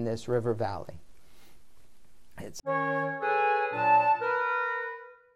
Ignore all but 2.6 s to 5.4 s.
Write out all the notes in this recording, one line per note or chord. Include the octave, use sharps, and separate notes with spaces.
D#3 C#4 C#5
G#4 A4 B4 C#5 G#5
A#2 F#3 D4 A5
A#4 B4